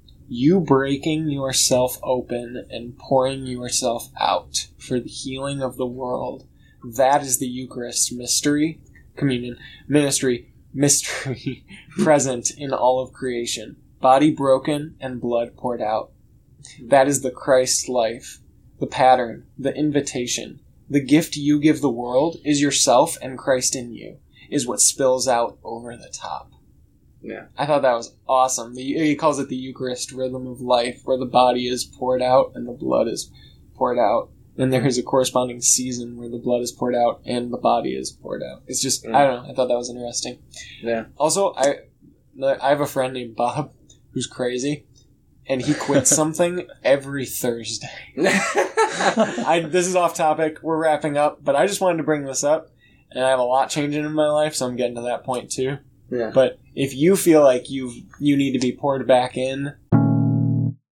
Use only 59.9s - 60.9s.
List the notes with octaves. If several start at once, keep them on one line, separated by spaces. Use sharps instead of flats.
A#2 D#3 A3 C#4